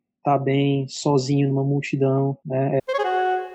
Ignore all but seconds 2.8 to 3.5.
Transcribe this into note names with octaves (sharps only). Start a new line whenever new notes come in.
C5
C#5
G#4
F#4